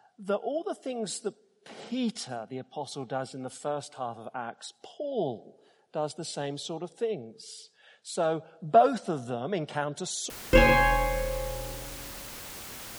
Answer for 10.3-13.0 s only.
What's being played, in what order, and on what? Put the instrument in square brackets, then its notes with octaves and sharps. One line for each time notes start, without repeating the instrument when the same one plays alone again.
[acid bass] E1 [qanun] C5 C#5 G#5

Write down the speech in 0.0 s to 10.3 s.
that all the things that Peter, the apostle, does in the first half of Acts, Paul does the same sort of things. So both of them encounter,